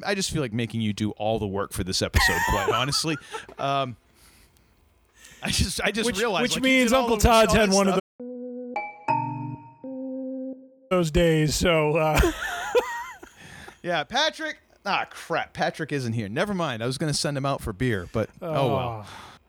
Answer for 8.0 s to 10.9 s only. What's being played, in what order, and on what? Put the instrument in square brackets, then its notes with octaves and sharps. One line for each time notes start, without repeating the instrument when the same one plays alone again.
[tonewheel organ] B3
[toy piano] G#5
[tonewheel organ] B2 D3 [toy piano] A5 A#5
[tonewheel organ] C4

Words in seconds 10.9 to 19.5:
those days. So uh, Yeah, Patrick. Ah, crap. Patrick isn't here. Never mind. I was going to send him out for beer, but oh well.